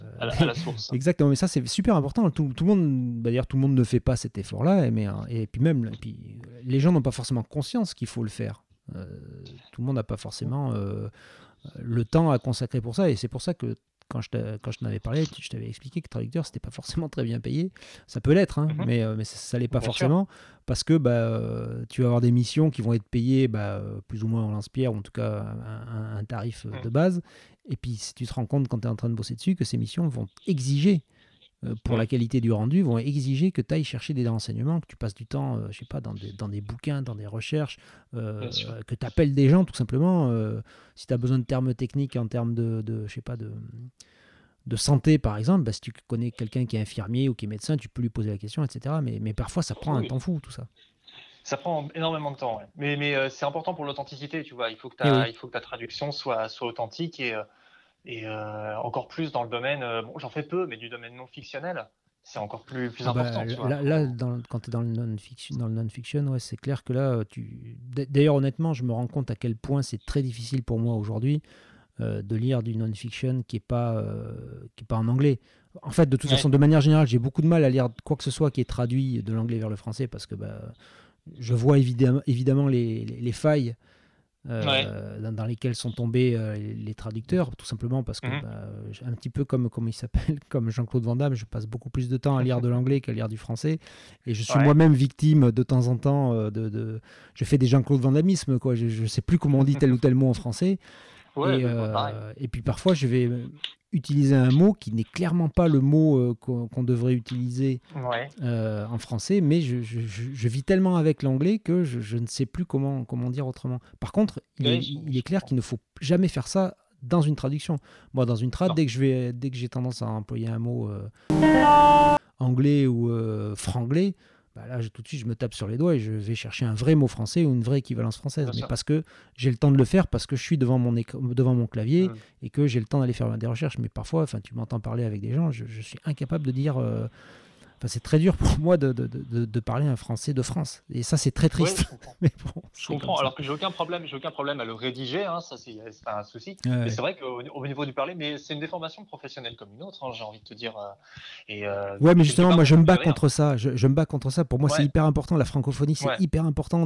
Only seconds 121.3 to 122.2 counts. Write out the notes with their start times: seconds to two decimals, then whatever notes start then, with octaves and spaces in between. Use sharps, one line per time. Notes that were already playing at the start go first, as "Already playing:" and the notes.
Already playing: F2 D#3 G3
121.42 D#4
121.54 C4
121.62 D4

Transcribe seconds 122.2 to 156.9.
anglais ou franglais, bah là, tout de suite, je me tape sur les doigts et je vais chercher un vrai mot français ou une vraie équivalence française. mais parce que j'ai le temps de le faire, parce que je suis devant mon, devant mon clavier et que j'ai le temps d'aller faire des recherches. Mais parfois, enfin, tu m'entends parler avec des gens, je, suis incapable de dire. Euh, c'est très dur pour moi de, de, de, parler un français de France. Et ça, c'est très triste. mais bon, je comprends. Alors que j'ai aucun problème, j'ai aucun problème à le rédiger. Hein, ça, c'est pas un souci. mais c'est vrai qu'au au niveau du parler, mais c'est une déformation professionnelle comme une autre. Hein, j'ai envie de te dire. Euh, et, euh, ouais, mais justement, moi, je me bats contre ça. Je, je, me bats contre ça. Pour moi, c'est hyper important. La francophonie, c'est hyper important.